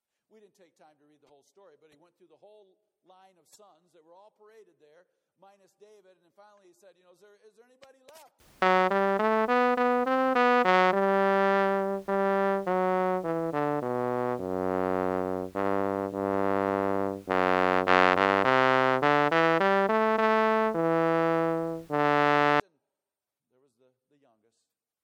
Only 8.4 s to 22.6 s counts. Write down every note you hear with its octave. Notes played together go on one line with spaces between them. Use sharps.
F#3
G3
A3
B3
B3
C4
B3
F#3
G3
G3
F#3
E3
D3
B2
F#2
G2
G2
F#2
F#2
G2
C3
D3
E3
G3
A3
A3
E3
D3